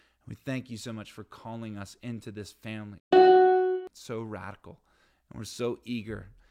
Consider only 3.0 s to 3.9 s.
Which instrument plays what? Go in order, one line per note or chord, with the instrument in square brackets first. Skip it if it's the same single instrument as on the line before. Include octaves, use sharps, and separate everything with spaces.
[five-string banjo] F#4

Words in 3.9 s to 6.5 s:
It's so radical. And we're so eager